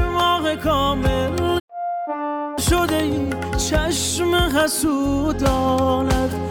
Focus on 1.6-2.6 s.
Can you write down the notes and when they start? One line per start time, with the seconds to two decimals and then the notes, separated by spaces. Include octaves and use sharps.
1.72 F5
2.07 D4